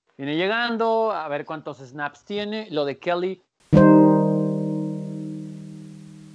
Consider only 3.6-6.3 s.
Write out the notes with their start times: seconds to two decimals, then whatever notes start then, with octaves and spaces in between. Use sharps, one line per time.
3.73 D#3 G3 D#4 C5